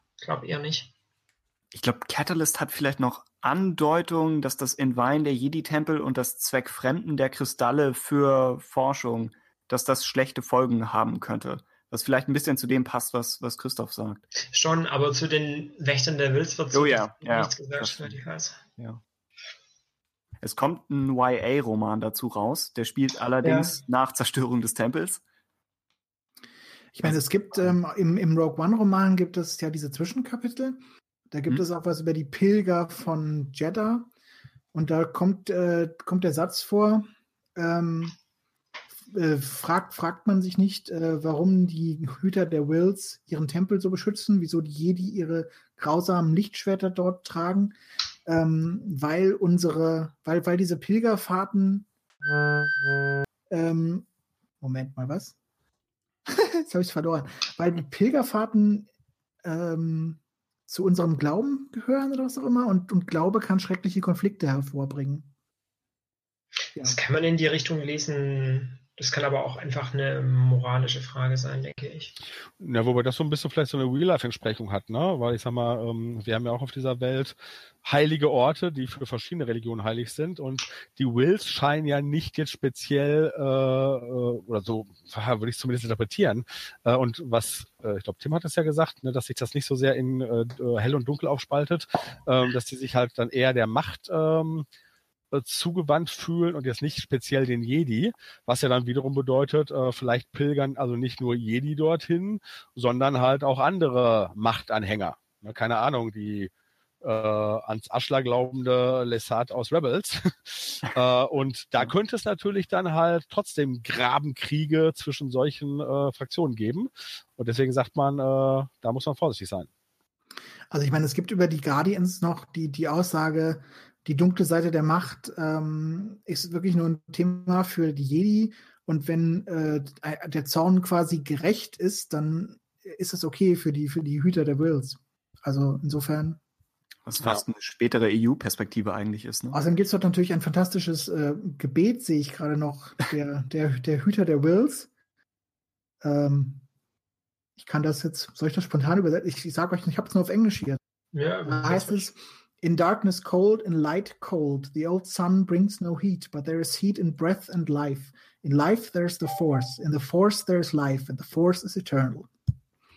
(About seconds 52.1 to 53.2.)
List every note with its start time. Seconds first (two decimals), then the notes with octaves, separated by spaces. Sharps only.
52.23 D3 G6
52.78 C#3